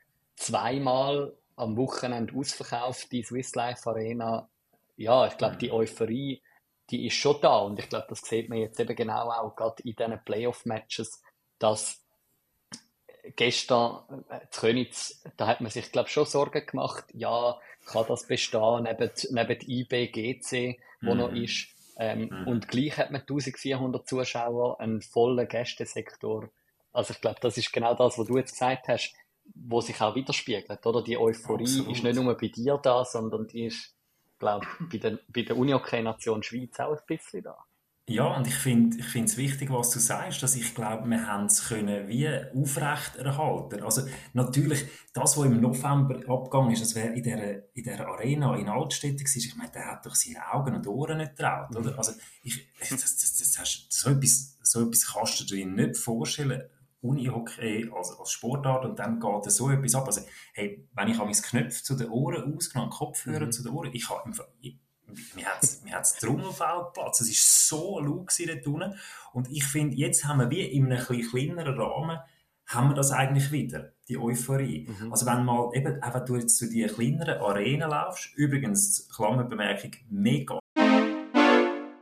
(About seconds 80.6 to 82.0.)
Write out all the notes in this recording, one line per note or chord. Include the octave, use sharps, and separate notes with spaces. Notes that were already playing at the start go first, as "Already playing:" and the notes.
A3 C4 D#4
B3 D4 F4 A4 C#5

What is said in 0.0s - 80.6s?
zweimal am Wochenende ausverkauft, die Swiss Life Arena. Ja, ich glaube, die Euphorie, die ist schon da. Und ich glaube, das sieht man jetzt eben genau auch gerade in diesen Playoff-Matches, dass gestern äh, zu Königs, da hat man sich, glaube schon Sorgen gemacht, ja, kann das bestehen, neben, neben IBGC, wo mhm. noch ist. Ähm, mhm. Und gleich hat man 1400 Zuschauer, einen vollen Gästesektor. Also ich glaube, das ist genau das, was du jetzt gesagt hast wo sich auch widerspiegelt, oder? Die Euphorie Absolut. ist nicht nur bei dir da, sondern die ist, glaube ich, bei der, bei der Unihockey-Nation Schweiz auch ein bisschen da. Ja, und ich finde ich finde es wichtig, was du sagst, dass ich glaube, wir haben es können wie aufrecht erhalten. Also natürlich, das, was im November abgegangen ist, das wäre in der, in der Arena in Altstädte gewesen, ich meine, der hat doch seine Augen und Ohren nicht traut, oder? Also ich, das, das, das, das, so etwas, so etwas kannst du dir nicht vorstellen. Unihockey als, als Sportart und dann geht so etwas ab. Also, hey, wenn ich mein Knöpfe zu den Ohren ausgenommen, Kopfhörer mhm. zu den Ohren, ich habe mir hat's, mir hat's Trommelfeld Platz. Es ist so laut dort unten. Und ich finde, jetzt haben wir wie in einem ein kleineren Rahmen haben wir das eigentlich wieder, die Euphorie. Mhm. Also wenn mal eben, wenn du jetzt zu die kleineren Arenen laufst, übrigens, Klammerbemerkung, mega